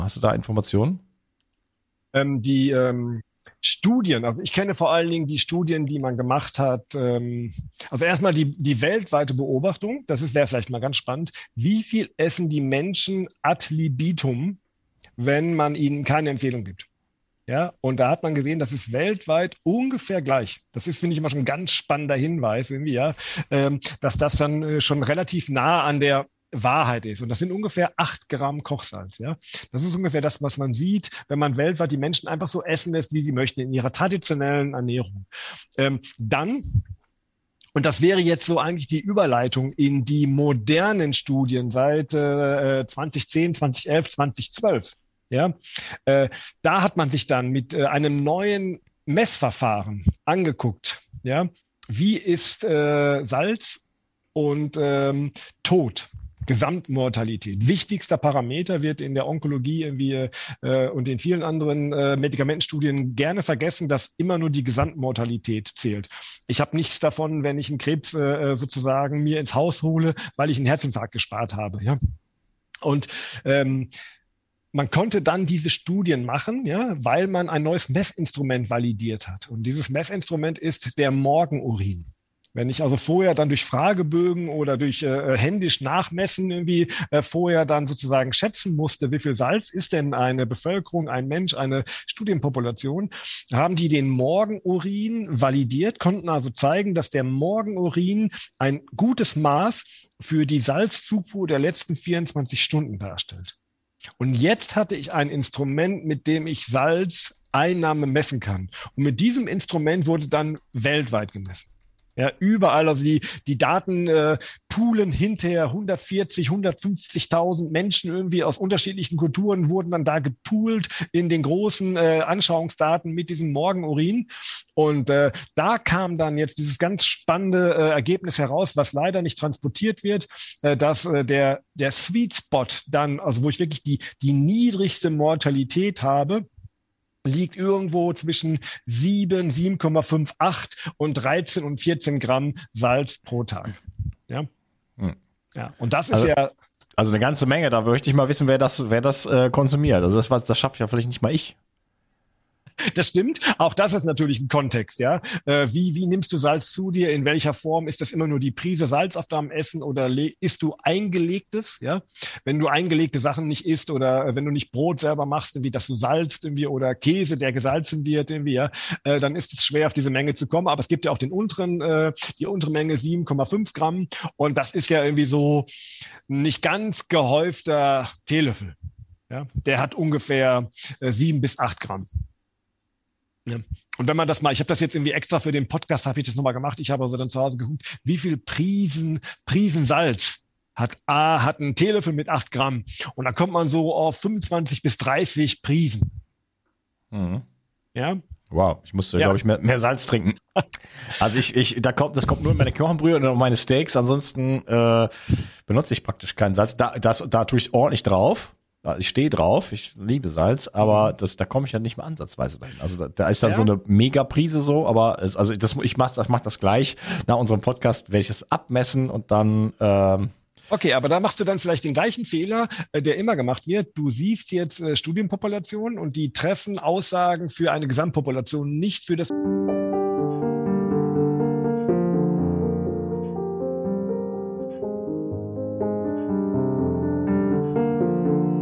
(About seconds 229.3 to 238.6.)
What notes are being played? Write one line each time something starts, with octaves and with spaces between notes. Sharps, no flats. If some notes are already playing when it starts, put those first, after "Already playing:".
Already playing: D4 G4
G3
D5
G4
D3
A#3
G3
D3
D3
A#3
A#3
F3
D3
F2
A#3
F3
A#4
G4
C4
G3
A#4
G4
C4
G#3
D#3
G#2
C4
G#3
D4
G3
C3
F2
D4
G3
D3
A#3
F3
D3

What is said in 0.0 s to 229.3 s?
Hast du da Informationen? Ähm, die ähm, Studien, also ich kenne vor allen Dingen die Studien, die man gemacht hat. Ähm, also erstmal die, die weltweite Beobachtung, das wäre vielleicht mal ganz spannend. Wie viel essen die Menschen ad libitum, wenn man ihnen keine Empfehlung gibt? Ja, und da hat man gesehen, das ist weltweit ungefähr gleich. Das ist, finde ich, immer schon ein ganz spannender Hinweis, irgendwie, ja, ähm, dass das dann äh, schon relativ nah an der Wahrheit ist. Und das sind ungefähr acht Gramm Kochsalz. Ja, das ist ungefähr das, was man sieht, wenn man weltweit die Menschen einfach so essen lässt, wie sie möchten in ihrer traditionellen Ernährung. Ähm, dann und das wäre jetzt so eigentlich die Überleitung in die modernen Studien seit äh, 2010, 2011, 2012. Ja, äh, da hat man sich dann mit äh, einem neuen Messverfahren angeguckt. Ja, wie ist äh, Salz und ähm, Tod Gesamtmortalität. Wichtigster Parameter wird in der Onkologie irgendwie, äh, und in vielen anderen äh, Medikamentenstudien gerne vergessen, dass immer nur die Gesamtmortalität zählt. Ich habe nichts davon, wenn ich einen Krebs äh, sozusagen mir ins Haus hole, weil ich einen Herzinfarkt gespart habe. Ja? Und ähm, man konnte dann diese Studien machen, ja, weil man ein neues Messinstrument validiert hat. Und dieses Messinstrument ist der Morgenurin. Wenn ich also vorher dann durch Fragebögen oder durch äh, händisch Nachmessen irgendwie äh, vorher dann sozusagen schätzen musste, wie viel Salz ist denn eine Bevölkerung, ein Mensch, eine Studienpopulation, haben die den Morgenurin validiert, konnten also zeigen, dass der Morgenurin ein gutes Maß für die Salzzufuhr der letzten 24 Stunden darstellt. Und jetzt hatte ich ein Instrument, mit dem ich Salzeinnahme messen kann. Und mit diesem Instrument wurde dann weltweit gemessen. Ja, überall, also die, die Daten äh, poolen hinterher 140, 150.000 Menschen irgendwie aus unterschiedlichen Kulturen wurden dann da gepoolt in den großen äh, Anschauungsdaten mit diesem Morgenurin. Und äh, da kam dann jetzt dieses ganz spannende äh, Ergebnis heraus, was leider nicht transportiert wird, äh, dass äh, der, der Sweet Spot dann, also wo ich wirklich die, die niedrigste Mortalität habe, liegt irgendwo zwischen 7, 7,58 und 13 und 14 Gramm Salz pro Tag. Ja. Hm. Ja. Und das ist also, ja. Also eine ganze Menge. Da möchte ich mal wissen, wer das, wer das äh, konsumiert. Also das, das schafft ja vielleicht nicht mal ich. Das stimmt. Auch das ist natürlich ein Kontext, ja. Äh, wie, wie nimmst du Salz zu dir? In welcher Form? Ist das immer nur die Prise Salz auf deinem Essen oder isst du eingelegtes, ja? Wenn du eingelegte Sachen nicht isst oder äh, wenn du nicht Brot selber machst, irgendwie, dass du salzt irgendwie oder Käse, der gesalzen wird irgendwie, ja, äh, dann ist es schwer, auf diese Menge zu kommen. Aber es gibt ja auch den unteren, äh, die untere Menge 7,5 Gramm. Und das ist ja irgendwie so nicht ganz gehäufter Teelöffel. Ja, der hat ungefähr äh, sieben bis acht Gramm. Ja. Und wenn man das mal, ich habe das jetzt irgendwie extra für den Podcast, habe ich das nochmal gemacht. Ich habe also dann zu Hause geguckt, wie viel Prisen, Prisen Salz hat A, hat ein Teelöffel mit acht Gramm. Und da kommt man so auf 25 bis 30 Prisen. Mhm. Ja. Wow, ich musste, ja. glaube ich, mehr, mehr Salz trinken. Also ich, ich, da kommt, das kommt nur in meine Knochenbrühe und in meine Steaks. Ansonsten äh, benutze ich praktisch keinen Salz. Da, das, da tue ich ordentlich drauf. Ich stehe drauf, ich liebe Salz, aber mhm. das, da komme ich ja nicht mehr ansatzweise dahin. Also da, da ist dann ja. so eine Megaprise so, aber es, also das, ich mache ich mach das gleich. Nach unserem Podcast werde ich es abmessen und dann ähm, Okay, aber da machst du dann vielleicht den gleichen Fehler, äh, der immer gemacht wird. Du siehst jetzt äh, Studienpopulationen und die treffen Aussagen für eine Gesamtpopulation, nicht für das